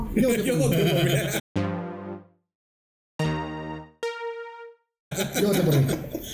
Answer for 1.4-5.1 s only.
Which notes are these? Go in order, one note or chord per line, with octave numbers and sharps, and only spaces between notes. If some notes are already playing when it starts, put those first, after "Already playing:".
G2 F3
D#3 A#5
D#2
A#4